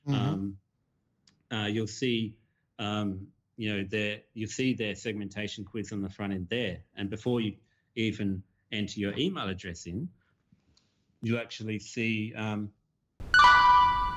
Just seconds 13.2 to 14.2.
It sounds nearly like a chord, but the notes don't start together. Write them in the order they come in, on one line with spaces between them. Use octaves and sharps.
F#6 D6 B5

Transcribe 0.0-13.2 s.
Mm-hmm. Um, uh, you'll see. Um, you know, their, you'll see their segmentation quiz on the front end there. And before you even enter your email address in, you actually see, um,